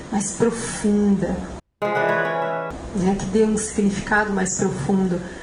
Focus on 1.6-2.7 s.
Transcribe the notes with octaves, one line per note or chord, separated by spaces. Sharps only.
F3 G#3
E3 D4 B4 F#5
B4 C#5
C#4
E5